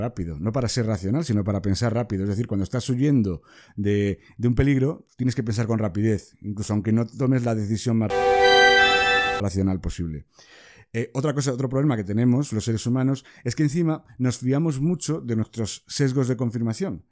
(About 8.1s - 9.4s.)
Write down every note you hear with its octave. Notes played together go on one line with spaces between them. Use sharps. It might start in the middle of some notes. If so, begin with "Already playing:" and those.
Already playing: B3 G4
G6 B6
E6 A6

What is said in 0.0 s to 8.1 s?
rápido, no para ser racional, sino para pensar rápido. Es decir, cuando estás huyendo de un peligro, tienes que pensar con rapidez, incluso aunque no tomes la decisión más